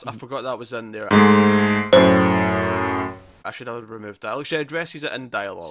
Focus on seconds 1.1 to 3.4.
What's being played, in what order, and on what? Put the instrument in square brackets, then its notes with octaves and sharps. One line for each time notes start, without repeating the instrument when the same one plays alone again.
[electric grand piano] G#2 G#3 A3
[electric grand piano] F#2 A2 [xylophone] C5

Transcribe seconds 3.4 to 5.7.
I should have removed that." Like she addresses it in dialogue.